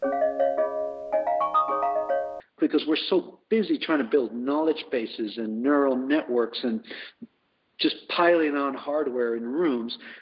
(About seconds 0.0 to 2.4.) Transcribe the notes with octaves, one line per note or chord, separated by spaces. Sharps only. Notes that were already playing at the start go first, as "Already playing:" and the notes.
C#4 G#4 C#5
F5
D#5
C#5 F5
F4 G#4 C#5 D#5
D#4 C#5 D#5 G#5
F5 A#5
G#5 C#6
A#5 D#6
D#4 G#4 C#5 G#5 C#6
F5 A#5
D#5
C#5 F5
C#5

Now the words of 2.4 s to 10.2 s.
because we're so busy trying to build knowledge bases and neural networks and just piling on hardware in rooms,